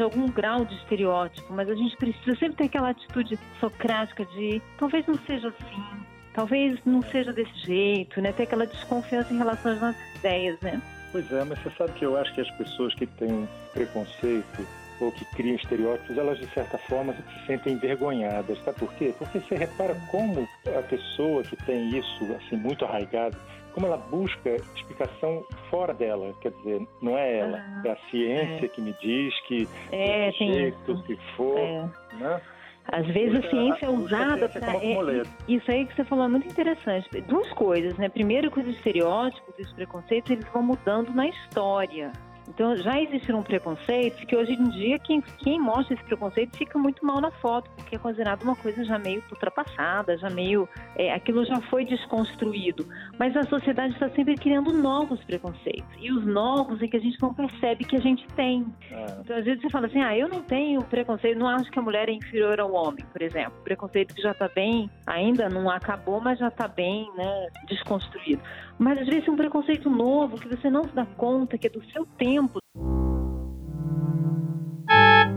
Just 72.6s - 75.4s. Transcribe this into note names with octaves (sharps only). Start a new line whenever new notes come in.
C2
D3 E3
G#2 G3 A4 G#5